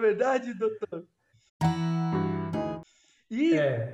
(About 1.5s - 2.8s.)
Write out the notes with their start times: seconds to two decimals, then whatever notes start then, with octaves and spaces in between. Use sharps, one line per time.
1.61 E3 E4 F#5 A#5
2.12 G2 F#4
2.53 D2 E3 D#4 G#4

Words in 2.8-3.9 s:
E é,